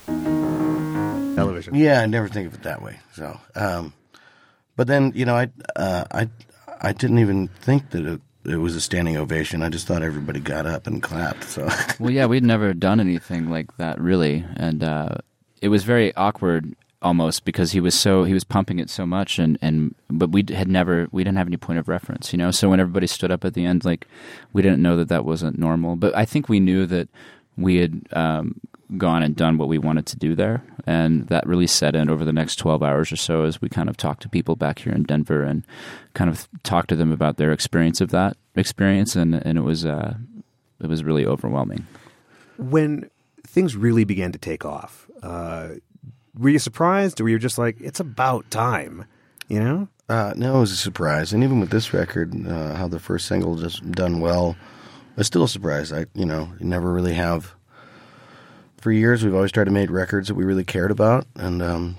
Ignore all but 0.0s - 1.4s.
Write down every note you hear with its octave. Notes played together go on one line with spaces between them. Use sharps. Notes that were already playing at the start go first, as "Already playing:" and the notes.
E2 D#4
D#3 D#4
E1
D#3
D#3
G#2
C#4